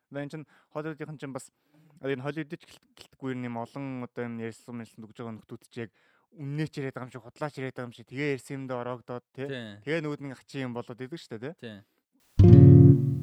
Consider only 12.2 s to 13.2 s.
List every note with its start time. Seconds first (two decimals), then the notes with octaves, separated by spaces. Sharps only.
12.39 G2
12.44 F3
12.48 A#2
12.53 C#3